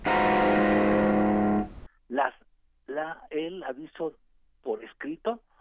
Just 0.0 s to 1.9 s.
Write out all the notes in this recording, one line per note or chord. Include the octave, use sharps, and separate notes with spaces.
G#2 D#4 F4 F#4 B4 A#5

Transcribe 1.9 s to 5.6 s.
las la el aviso por escrito